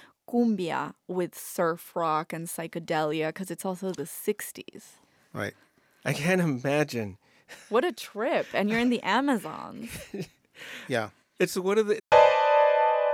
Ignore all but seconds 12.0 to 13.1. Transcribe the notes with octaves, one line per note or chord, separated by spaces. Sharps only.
B4 C5 D5 D#5 G#5 A5